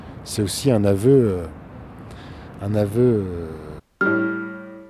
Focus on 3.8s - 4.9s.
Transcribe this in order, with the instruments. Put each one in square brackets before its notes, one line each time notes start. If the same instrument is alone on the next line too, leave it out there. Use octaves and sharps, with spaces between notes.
[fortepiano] A2 G3 [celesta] F6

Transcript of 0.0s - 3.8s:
C'est aussi un aveu, euh, un aveu euh,